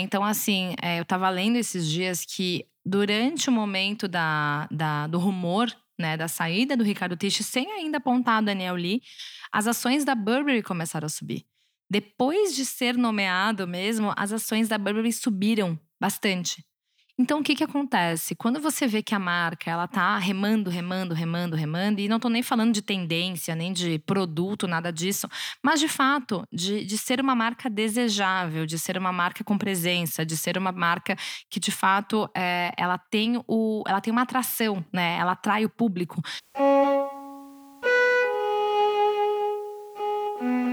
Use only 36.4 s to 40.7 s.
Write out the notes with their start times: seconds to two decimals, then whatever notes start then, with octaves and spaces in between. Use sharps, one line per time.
36.57 C#4
37.84 B4
38.27 G#4
39.97 G#4
40.39 B3